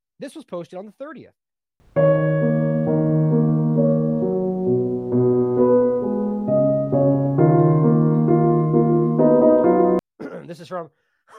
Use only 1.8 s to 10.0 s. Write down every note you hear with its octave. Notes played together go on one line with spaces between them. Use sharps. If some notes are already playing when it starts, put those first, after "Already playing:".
D#3 C#5
A#3
D#3
A#3
A#3 C#5
F#3
B2
B2
B3 B4
G#3
C#3 D#5
C#3 C#5
D#3 F4
A#3
D#3 F4
A#3 F4
B3 D#4
D#4
F#3 F4